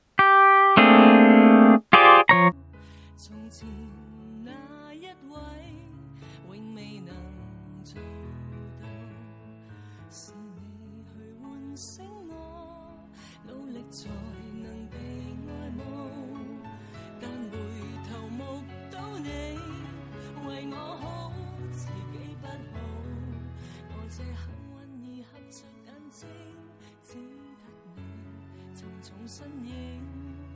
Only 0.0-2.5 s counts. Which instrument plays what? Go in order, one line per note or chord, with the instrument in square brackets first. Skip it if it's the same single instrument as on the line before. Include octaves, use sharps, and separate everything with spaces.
[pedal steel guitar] G4
A3 A#3 C4 D4 G#4
F4 G4 G#4 C5 D5
F3 C#5 A#5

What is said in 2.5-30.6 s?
从前那重身影。